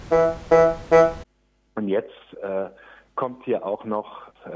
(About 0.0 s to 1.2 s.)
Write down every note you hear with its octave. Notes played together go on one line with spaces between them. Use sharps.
E3
E3
E3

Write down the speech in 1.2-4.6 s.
und jetzt kommt hier auch noch